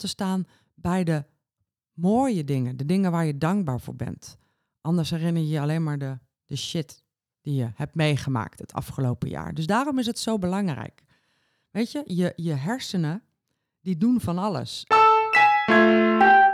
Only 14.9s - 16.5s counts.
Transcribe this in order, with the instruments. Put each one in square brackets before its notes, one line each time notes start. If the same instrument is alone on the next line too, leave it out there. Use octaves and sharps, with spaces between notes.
[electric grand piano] A4 A5 E6
G#5 B6 E7
A3 F4 G#6
[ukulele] G4